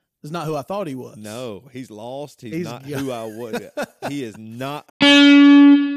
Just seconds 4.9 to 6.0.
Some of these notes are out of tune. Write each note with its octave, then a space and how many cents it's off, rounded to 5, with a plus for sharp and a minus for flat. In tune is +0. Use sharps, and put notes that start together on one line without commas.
C#4 +45